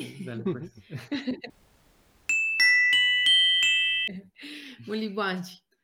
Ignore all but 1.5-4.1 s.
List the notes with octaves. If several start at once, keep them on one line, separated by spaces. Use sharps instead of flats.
E7
B6
F#7
G7
E7